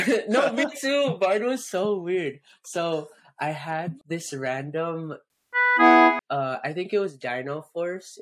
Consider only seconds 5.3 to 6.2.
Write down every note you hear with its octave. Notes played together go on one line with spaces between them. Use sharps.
B4
B3 E4 G#4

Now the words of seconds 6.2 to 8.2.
Uh I think it was Dino Force.